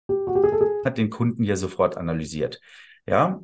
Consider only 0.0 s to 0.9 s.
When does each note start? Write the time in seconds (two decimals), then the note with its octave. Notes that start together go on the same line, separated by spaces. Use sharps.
0.09 G4
0.27 F#4
0.35 G4
0.44 G#4
0.52 A4
0.61 G#4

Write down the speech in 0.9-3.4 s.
hat den Kunden ja sofort analysiert. Ja,